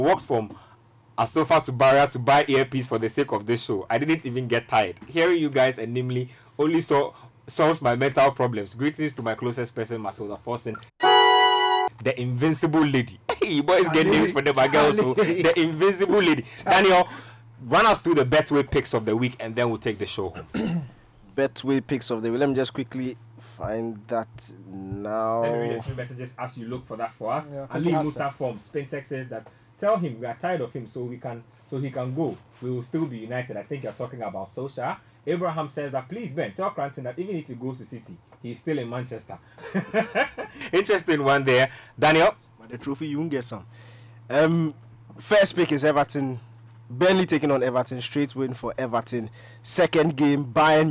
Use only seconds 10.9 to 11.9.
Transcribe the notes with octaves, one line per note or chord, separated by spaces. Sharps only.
F#4 G#4 A#4 B5